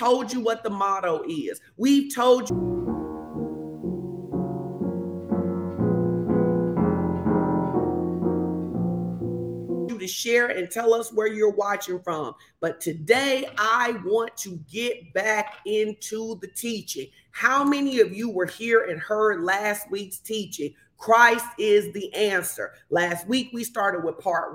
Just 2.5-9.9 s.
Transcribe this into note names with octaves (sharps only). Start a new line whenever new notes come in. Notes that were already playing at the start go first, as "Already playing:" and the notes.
Already playing: B1 A#2 F#3 C#4 F4
D#2 D#3 A#3
D#2 D#3 A#3
D#2 C#3 F#3 C#4 F4
D#2 C#3 F#3 C#4 F4
F#2 F3 A#3 C#4
F#2 F3 A#3 C#4
A#1 A#2 G#3 B3
A#1 A#2 G#3 B3
F1 F2 D#3 G#3
F1 F2 D#3 G#3
F2 F3 A#3 D#4 F#4
F2 F3 A#3 D#4 F#4
A#1 A#2 F3 B3
A#1 A#2 F3 B3
F3 B3 F4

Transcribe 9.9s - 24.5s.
you to share and tell us where you're watching from. But today, I want to get back into the teaching. How many of you were here and heard last week's teaching? Christ is the answer. Last week, we started with part